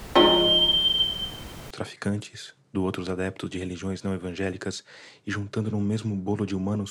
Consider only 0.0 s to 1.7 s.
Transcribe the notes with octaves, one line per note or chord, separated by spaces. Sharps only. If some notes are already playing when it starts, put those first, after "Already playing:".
F3 G#3 D#4 G7